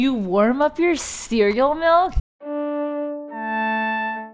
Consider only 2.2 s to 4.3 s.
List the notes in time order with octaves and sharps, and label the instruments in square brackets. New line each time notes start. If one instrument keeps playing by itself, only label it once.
[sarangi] D4
[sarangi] A3 [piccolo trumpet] A5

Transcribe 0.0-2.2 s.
You warm up your cereal milk?